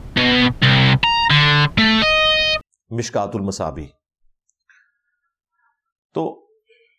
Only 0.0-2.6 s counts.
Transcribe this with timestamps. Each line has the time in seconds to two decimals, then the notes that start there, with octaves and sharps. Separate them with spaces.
0.17 B2
0.63 C2
1.04 A#5
1.30 D3
1.78 A3
2.02 D#5